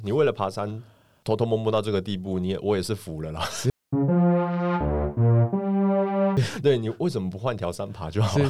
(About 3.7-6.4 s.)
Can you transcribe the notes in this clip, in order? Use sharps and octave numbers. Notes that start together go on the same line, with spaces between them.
C#3
F3
D2
A#2
G3